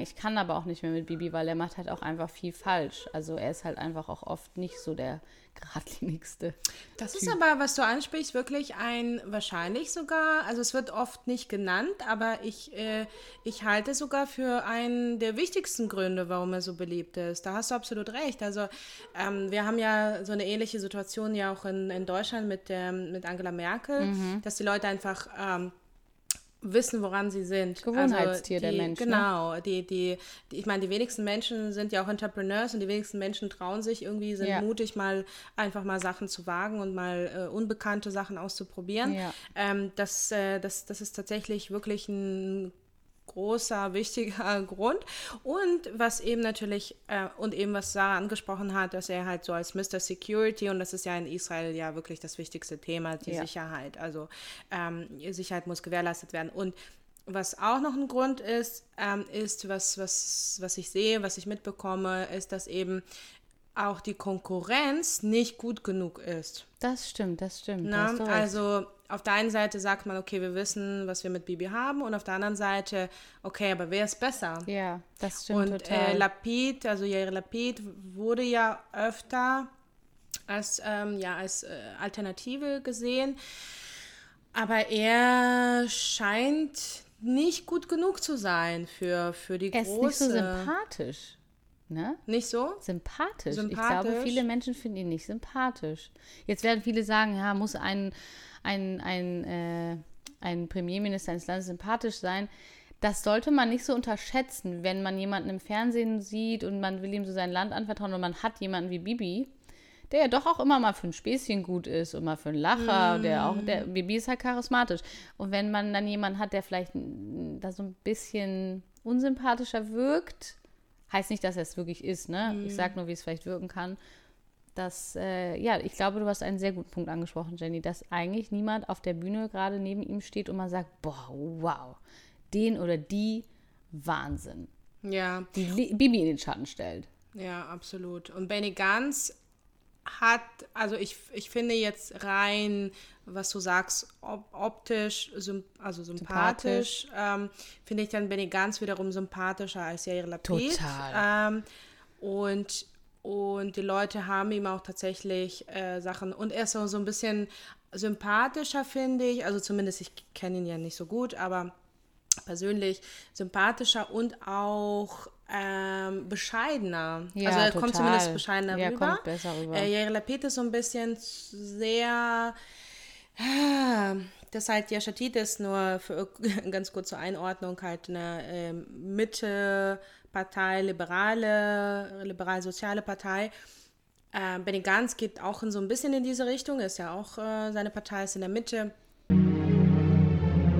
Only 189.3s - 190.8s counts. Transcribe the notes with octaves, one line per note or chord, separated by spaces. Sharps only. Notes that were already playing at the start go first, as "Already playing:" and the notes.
Already playing: F#2 D#3 F#3
G#4
A4
E2 C#3 F3 A4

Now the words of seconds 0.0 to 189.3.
ich kann aber auch nicht mehr mit Bibi, weil er macht halt auch einfach viel falsch. Also er ist halt einfach auch oft nicht so der geradlinigste. Das typ. ist aber, was du ansprichst, wirklich ein wahrscheinlich sogar, also es wird oft nicht genannt, aber ich, äh, ich halte sogar für einen der wichtigsten Gründe, warum er so beliebt ist. Da hast du absolut recht. Also ähm, wir haben ja so eine ähnliche Situation ja auch in, in Deutschland mit, der, mit Angela Merkel, mhm. dass die Leute einfach ähm, wissen, woran sie sind. Gewohnheitstier also die, der Mensch. Ne? Genau, die, die, die, ich meine, die wenigsten Menschen sind ja auch Entrepreneurs und die wenigsten Menschen trauen sich irgendwie, sind ja. mutig, mal einfach mal Sachen zu wagen und mal äh, unbekannte Sachen auszuprobieren. Ja. Ähm, das, äh, das, das ist tatsächlich wirklich ein großer, wichtiger Grund. Und was eben natürlich, äh, und eben was Sarah angesprochen hat, dass er halt so als Mr. Security, und das ist ja in Israel ja wirklich das wichtigste Thema, die ja. Sicherheit. Also ähm, Sicherheit muss gewährleistet werden. Und was auch noch ein Grund ist, ähm, ist, was, was, was ich sehe, was ich mitbekomme, ist, dass eben auch die Konkurrenz nicht gut genug ist. Das stimmt, das stimmt. Na, also auf der einen Seite sagt man, okay, wir wissen, was wir mit Bibi haben, und auf der anderen Seite, okay, aber wer ist besser? Ja, das stimmt und, total. Und äh, Lapid, also Yair Lapid, wurde ja öfter als, ähm, ja, als äh, Alternative gesehen, aber er scheint nicht gut genug zu sein für, für die er große... Er ist nicht so sympathisch. Ne? Nicht so? Sympathisch. sympathisch. Ich glaube, viele Menschen finden ihn nicht sympathisch. Jetzt werden viele sagen, ja, muss ein, ein, ein, äh, ein Premierminister eines Landes sympathisch sein. Das sollte man nicht so unterschätzen, wenn man jemanden im Fernsehen sieht und man will ihm so sein Land anvertrauen und man hat jemanden wie Bibi, der ja doch auch immer mal für ein Späßchen gut ist und mal für einen Lacher, mm. der auch, der Bibi ist halt charismatisch. Und wenn man dann jemanden hat, der vielleicht da so ein bisschen unsympathischer wirkt, Heißt nicht, dass er es wirklich ist, ne? Mhm. Ich sage nur, wie es vielleicht wirken kann. Dass, äh, ja, ich glaube, du hast einen sehr guten Punkt angesprochen, Jenny, dass eigentlich niemand auf der Bühne gerade neben ihm steht und man sagt, boah, wow, den oder die Wahnsinn. Ja. Die Bibi in den Schatten stellt. Ja, absolut. Und Benny Ganz hat, also ich, ich finde jetzt rein, was du sagst, op optisch, also sympathisch, sympathisch. Ähm, finde ich dann Benny Ganz wiederum sympathischer als Yair Lapid. Total. Ähm, und, und die Leute haben ihm auch tatsächlich äh, Sachen, und er ist so, so ein bisschen sympathischer, finde ich, also zumindest, ich kenne ihn ja nicht so gut, aber persönlich sympathischer und auch ähm, bescheidener. Ja, also er total. kommt zumindest bescheidener ja, rüber. Kommt besser rüber. Äh, Yair Lapid ist so ein bisschen sehr das halt Yashatit ist nur für ganz kurze Einordnung halt eine äh, Mitte-Partei, liberale, liberal-soziale Partei. Äh, Benny Gantz geht auch in so ein bisschen in diese Richtung, ist ja auch, äh, seine Partei ist in der Mitte.